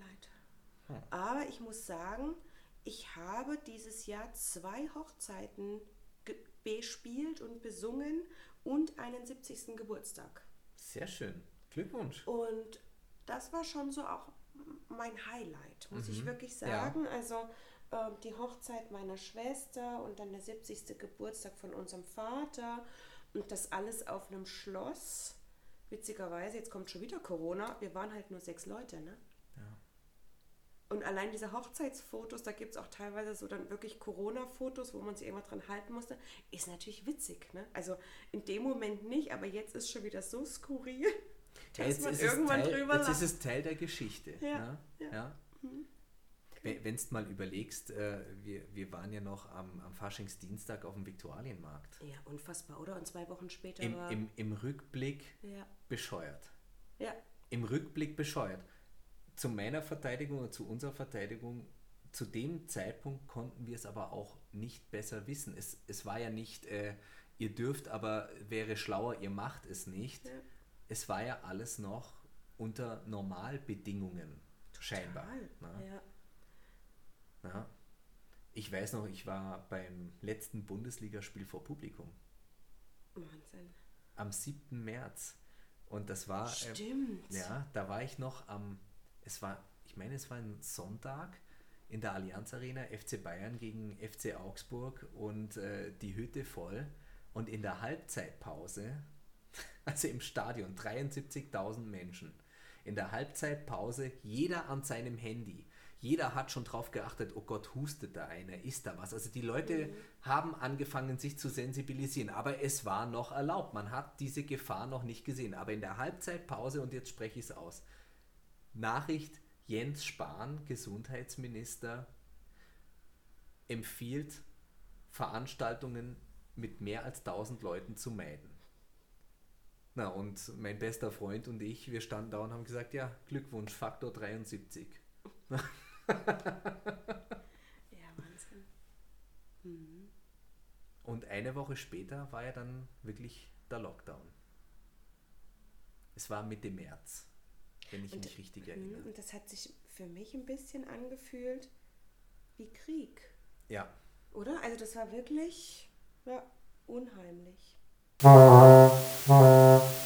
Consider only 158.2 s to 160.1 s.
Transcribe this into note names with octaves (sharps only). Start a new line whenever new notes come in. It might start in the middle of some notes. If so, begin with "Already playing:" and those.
C#3
C3
B2
C3
C#3
C3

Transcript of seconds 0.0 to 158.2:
leid. Hm. Aber ich muss sagen, ich habe dieses Jahr zwei Hochzeiten bespielt und besungen und einen 70. Geburtstag. Sehr schön. Glückwunsch. Und das war schon so auch mein Highlight, muss ich wirklich Mhm. Ja. sagen. Also ähm, die Hochzeit meiner Schwester und dann der 70. Geburtstag von unserem Vater und das alles auf einem Schloss. Witzigerweise, jetzt kommt schon wieder Corona, wir waren halt nur sechs Leute, ne? Und allein diese Hochzeitsfotos, da gibt es auch teilweise so dann wirklich Corona-Fotos, wo man sich irgendwas dran halten musste, ist natürlich witzig. Ne? Also in dem Moment nicht, aber jetzt ist schon wieder so skurril, dass jetzt man ist es irgendwann Teil, drüber Jetzt ist lacht. es Teil der Geschichte. Ja, ne? ja. ja. Wenn du mal überlegst, äh, wir, wir waren ja noch am, am Faschingsdienstag auf dem Viktualienmarkt. Ja, unfassbar, oder? Und zwei Wochen später Im, war... im, Im Rückblick ja, bescheuert. ja, Im Rückblick bescheuert. Zu meiner Verteidigung oder zu unserer Verteidigung, zu dem Zeitpunkt konnten wir es aber auch nicht besser wissen. Es, es war ja nicht, äh, ihr dürft, aber wäre schlauer, ihr macht es nicht. Ja. Es war ja alles noch unter Normalbedingungen, scheinbar. total. ne? Ja. Ja. Ich weiß noch, ich war beim letzten Bundesligaspiel vor Publikum Wahnsinn. am 7. März. Und das war. äh, Stimmt. ja, da war ich noch am. Es war, ich meine, es war ein Sonntag in der Allianz Arena, FC Bayern gegen FC Augsburg und äh, die Hütte voll. Und in der Halbzeitpause, also im Stadion, 73.000 Menschen. In der Halbzeitpause jeder an seinem Handy. Jeder hat schon drauf geachtet, oh Gott, hustet da einer, ist da was. Also die Leute haben angefangen, sich zu sensibilisieren, aber es war noch erlaubt. Man hat diese Gefahr noch nicht gesehen. Aber in der Halbzeitpause, und jetzt spreche ich es aus, Nachricht, Jens Spahn, Gesundheitsminister, empfiehlt, Veranstaltungen mit mehr als 1000 Leuten zu meiden. Na, und mein bester Freund und ich, wir standen da und haben gesagt, ja, Glückwunsch, Faktor 73. Ja, Wahnsinn. Und eine Woche später war ja dann wirklich der Lockdown. Es war Mitte März, wenn ich mich richtig Mhm, erinnere. Und das hat sich für mich ein bisschen angefühlt wie Krieg, Ja, oder? Also das war wirklich ja, unheimlich.